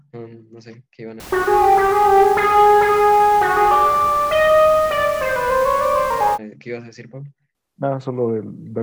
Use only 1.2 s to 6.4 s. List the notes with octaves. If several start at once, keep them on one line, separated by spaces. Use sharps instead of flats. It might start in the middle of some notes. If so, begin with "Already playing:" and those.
F#4
G#4
G4
G4
G#4
G4
G#4
G#4
G#4
F#4
G#4
D5
D#5
D5
C5
B4
C5
C#5
D5
C5
A#4
G#4